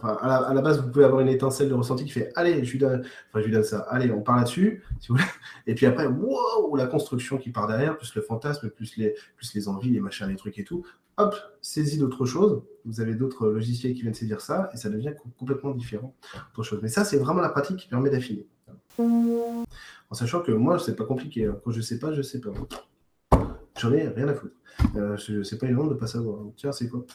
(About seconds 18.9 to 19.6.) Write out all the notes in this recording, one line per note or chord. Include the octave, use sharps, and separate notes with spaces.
A#3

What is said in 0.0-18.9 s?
À la, base, vous pouvez avoir une étincelle de ressenti qui fait allez, je lui donne, enfin, ça. Allez, on part là-dessus, si vous. Et puis après, wow, la construction qui part derrière, plus le fantasme, plus les, plus les envies, les machins, les trucs et tout. Hop, saisis d'autres choses. Vous avez d'autres logiciels qui viennent saisir ça et ça devient complètement différent. Chose. Mais ça, c'est vraiment la pratique qui permet d'affiner.